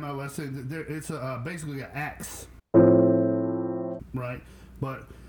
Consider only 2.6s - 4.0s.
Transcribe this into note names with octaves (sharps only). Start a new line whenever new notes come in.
A2 F3 C4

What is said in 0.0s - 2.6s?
MLS. It's a, uh, basically an axe,